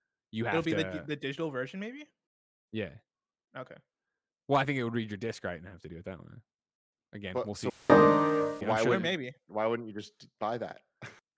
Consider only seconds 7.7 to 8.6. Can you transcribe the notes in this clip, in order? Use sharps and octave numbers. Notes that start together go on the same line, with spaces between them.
D#3 D4 C5 D5 D#5